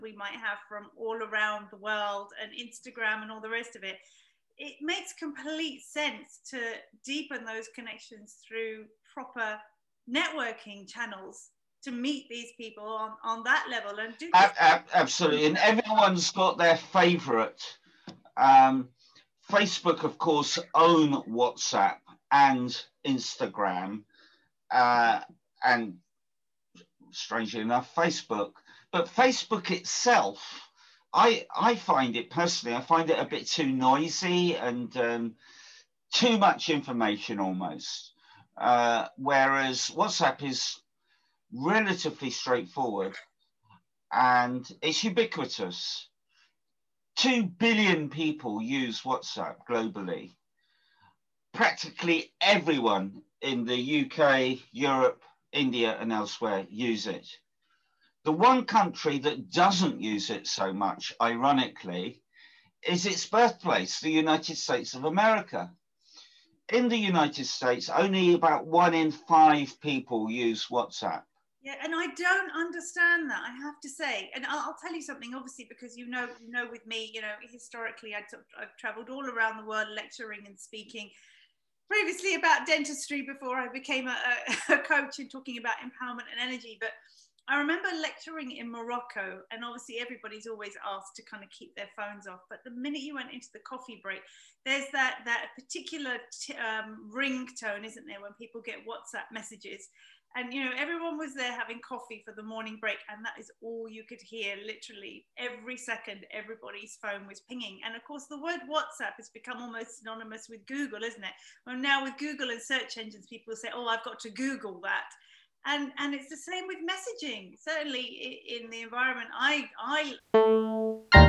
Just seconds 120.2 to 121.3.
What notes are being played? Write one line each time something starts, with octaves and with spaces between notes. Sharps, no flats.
A3
D#2 A2 G3 A#5 C6 F6